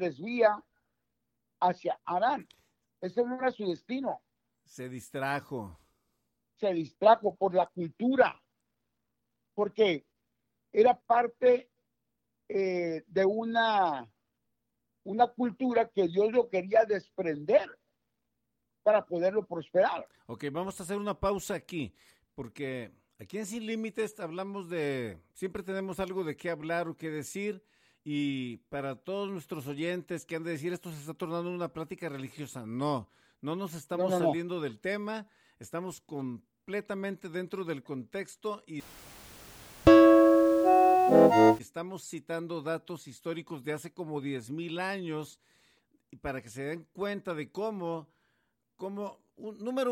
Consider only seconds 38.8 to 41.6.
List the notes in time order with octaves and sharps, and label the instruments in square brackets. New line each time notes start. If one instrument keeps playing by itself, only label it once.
[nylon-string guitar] E4 C#5
[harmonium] F#4
E3 G#3 C4
A2 F5 A#5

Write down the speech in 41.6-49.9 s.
estamos citando datos históricos de hace como 10 mil años, y para que se den cuenta de cómo como un- número